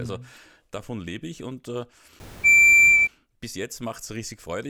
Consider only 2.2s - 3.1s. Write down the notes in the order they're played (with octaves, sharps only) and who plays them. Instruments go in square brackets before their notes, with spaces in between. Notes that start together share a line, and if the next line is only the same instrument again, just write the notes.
[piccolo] D7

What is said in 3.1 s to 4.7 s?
bis jetzt macht es riesig Freude.